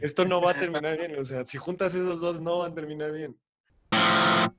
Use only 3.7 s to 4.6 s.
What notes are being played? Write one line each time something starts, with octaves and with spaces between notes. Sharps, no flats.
A2 F3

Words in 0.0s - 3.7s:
Esto no va a terminar bien, o sea, si juntas esos dos no van a terminar bien.